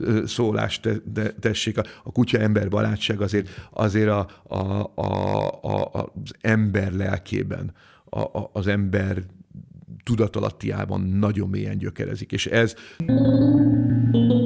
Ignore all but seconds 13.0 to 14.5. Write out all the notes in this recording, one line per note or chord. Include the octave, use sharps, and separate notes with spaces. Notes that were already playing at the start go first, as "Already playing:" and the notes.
Already playing: E3
A#2 C4
C#4
A#2 C4
C#4
A#2 D4
A#2
A#2
A#2
A#2
A#3
A#2
B3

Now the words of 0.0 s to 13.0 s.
szólás, te, te, tessék, a, a kutya-ember barátság azért, azért a, a, a, a, az ember lelkében, a, a, az ember tudatalattiában nagyon mélyen gyökerezik, és ez,